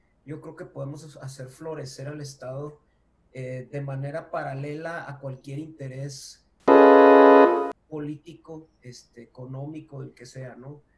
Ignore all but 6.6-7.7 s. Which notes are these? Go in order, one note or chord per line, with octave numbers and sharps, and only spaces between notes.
C#4 F4 G#4 A4 B4 D#5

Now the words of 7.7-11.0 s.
político, este, económico, el que sea, ¿no?